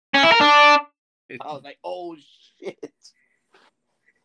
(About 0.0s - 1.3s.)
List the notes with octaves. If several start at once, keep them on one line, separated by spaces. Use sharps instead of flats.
C#4
E4
A#4
D4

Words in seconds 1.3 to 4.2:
I was like, oh shit.